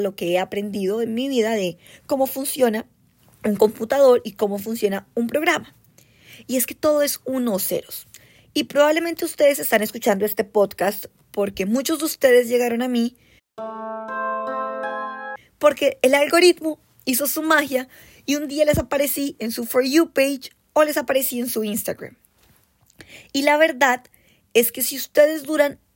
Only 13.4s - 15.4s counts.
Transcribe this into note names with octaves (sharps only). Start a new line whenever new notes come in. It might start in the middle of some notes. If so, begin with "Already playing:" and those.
A3
C5
C4
G#5